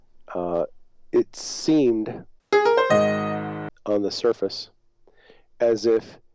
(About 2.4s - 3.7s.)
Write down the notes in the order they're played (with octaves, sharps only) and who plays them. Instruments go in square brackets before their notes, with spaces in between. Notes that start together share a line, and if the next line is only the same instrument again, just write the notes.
[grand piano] G#4
A#4
C5
G#1 G#2 D#3 G#3 D#5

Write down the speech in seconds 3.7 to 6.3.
on the surface as if